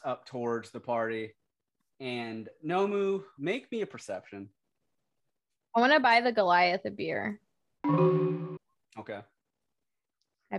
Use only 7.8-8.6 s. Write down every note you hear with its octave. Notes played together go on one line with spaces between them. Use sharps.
D#3 E3 D4 F#4